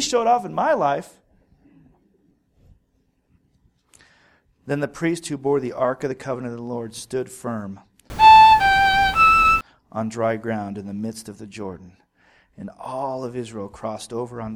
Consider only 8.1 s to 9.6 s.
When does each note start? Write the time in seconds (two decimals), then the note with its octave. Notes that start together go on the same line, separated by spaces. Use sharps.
8.21 A5
8.62 G5
9.16 E6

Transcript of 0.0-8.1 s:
showed off in my life. Then the priest who bore the ark of the covenant of the Lord stood firm